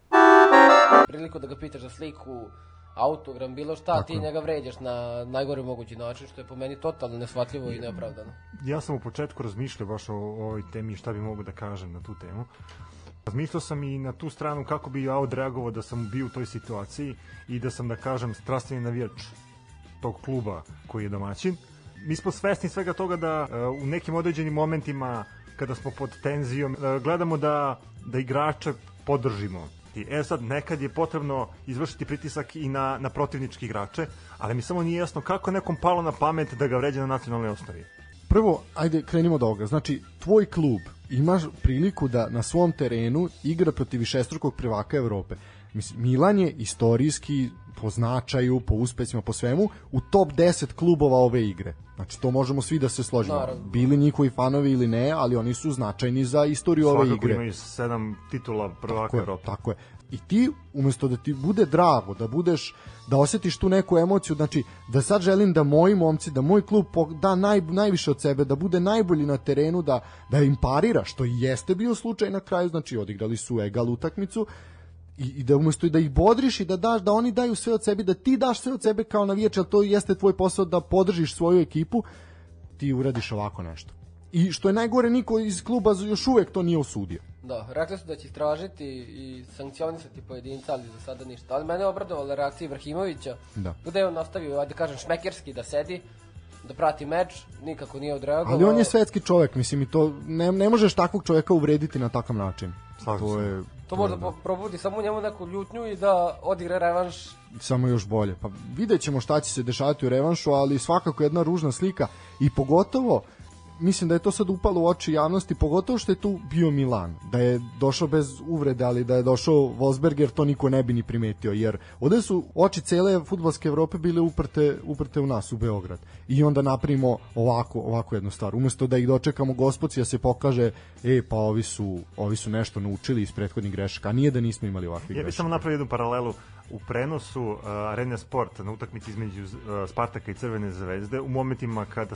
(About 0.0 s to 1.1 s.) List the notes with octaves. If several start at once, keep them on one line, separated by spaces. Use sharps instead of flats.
E4 F#4 G4 A5
C#4 C5 C#5 G5 A#5
D5 F5 E6
A3 B3 C#4 G4 D5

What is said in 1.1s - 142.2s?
priliku da ga pitaš za sliku, autogram, bilo šta, Tako. ti njega vređaš na najgori mogući način, što je po meni totalno nesvatljivo i neopravdano. Ja sam u početku razmišljao baš o, o ovoj temi šta bi mogu da kažem na tu temu. Razmišljao sam i na tu stranu kako bi ja odreagovao da sam bio u toj situaciji i da sam, da kažem, strastveni navijač tog kluba koji je domaćin. Mi smo svesni svega toga da uh, u nekim određenim momentima kada smo pod tenzijom uh, gledamo da, da igrače podržimo. E sad, nekad je potrebno izvršiti pritisak i na, na protivnički igrače, ali mi samo nije jasno kako nekom palo na pamet da ga vređa na nacionalnoj osnovi. Prvo, ajde krenimo od ovoga. Znači, tvoj klub imaš priliku da na svom terenu igra protiv višestrukog prvaka Evrope. Mislim, Milan je istorijski po značaju, po uspesima, po svemu u top 10 klubova ove igre. Znači to možemo svi da se složimo. Naravno. Bili njihovi fanovi ili ne, ali oni su značajni za istoriju Svakako ove igre. Svakako imaju sedam titula prvaka Evrope. Tako je. I ti umesto da ti bude drago, da budeš da osetiš tu neku emociju, znači da sad želim da moji momci, da moj klub da naj, najviše od sebe, da bude najbolji na terenu, da, da im parira, što i jeste bio slučaj na kraju, znači odigrali su egal utakmicu, i, i da umesto da ih bodriš i da daš da oni daju sve od sebe, da ti daš sve od sebe kao navijač, al to jeste tvoj posao da podržiš svoju ekipu, ti uradiš ovako nešto. I što je najgore, niko iz kluba još uvek to nije osudio. Da, rekli su da će istražiti i sankcionisati pojedinca, ali za sada ništa. Ali mene je obradovala reakcija Ibrahimovića, da. gde je on nastavio, ajde kažem, šmekerski da sedi, da prati meč, nikako nije odreagovao. Ali on je svetski čovek, mislim, i to ne, ne možeš takvog čoveka uvrediti na takav način. Slažem to je To možda da. probudi samo u njemu neku ljutnju i da odigra revanš. Samo još bolje. Pa vidjet ćemo šta će se dešavati u revanšu, ali svakako jedna ružna slika i pogotovo mislim da je to sad upalo u oči javnosti, pogotovo što je tu bio Milan, da je došao bez uvrede, ali da je došao Wolfsberger, to niko ne bi ni primetio, jer ovde su oči cele futbolske Evrope bile uprte, uprte u nas, u Beograd. I onda napravimo ovako, ovako jednu stvar. Umesto da ih dočekamo gospodci, da se pokaže, e, pa ovi su, ovi su nešto naučili iz prethodnih grešaka, a nije da nismo imali ovakvih grešaka. Ja bih samo napravio jednu paralelu u prenosu uh, Arena Sport na utakmici između uh, Spartaka i Crvene zvezde, u momentima kada